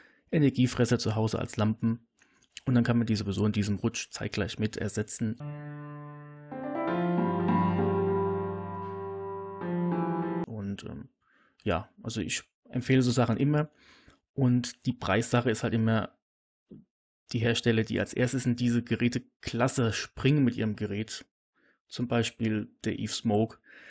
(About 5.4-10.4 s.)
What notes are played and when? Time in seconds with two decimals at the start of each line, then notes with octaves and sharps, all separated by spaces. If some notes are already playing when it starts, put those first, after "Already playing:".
Already playing: D3 D4
6.51 C4
6.63 D4
6.75 E4
6.87 F3 F4
7.18 G2 G3
7.40 F3
7.48 G2 G3
7.78 G2 G3
9.61 F3
9.92 E3
10.22 F3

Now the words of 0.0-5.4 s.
Energiefresser zu Hause als Lampen. Und dann kann man die sowieso in diesem Rutsch zeitgleich mit ersetzen.